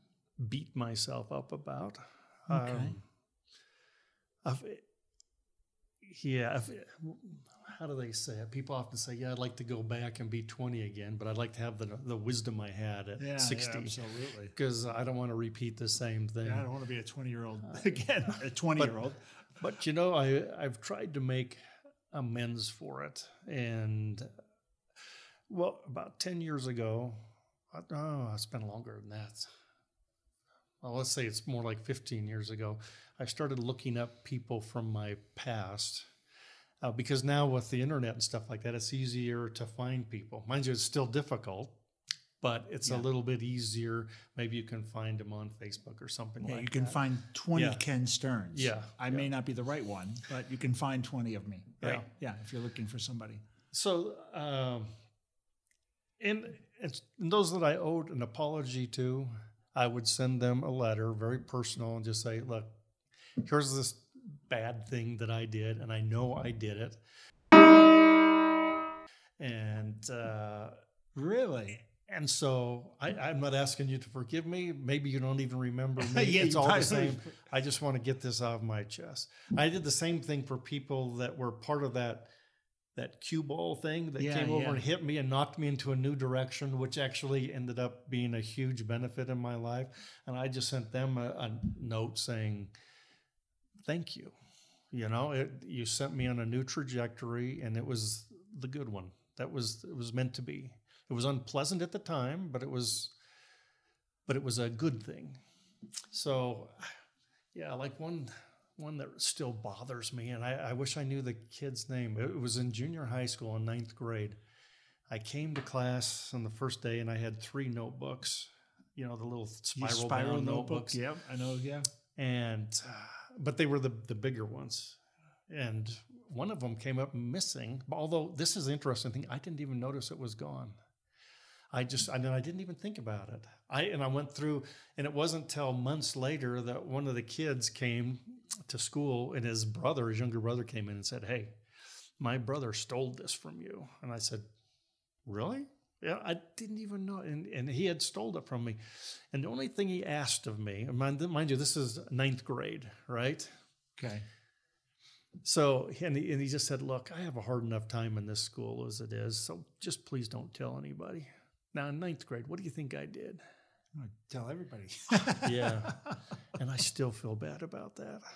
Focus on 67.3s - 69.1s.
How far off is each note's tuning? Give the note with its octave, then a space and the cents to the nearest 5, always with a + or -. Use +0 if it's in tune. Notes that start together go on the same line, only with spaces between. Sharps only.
G3 +30 D#4 +40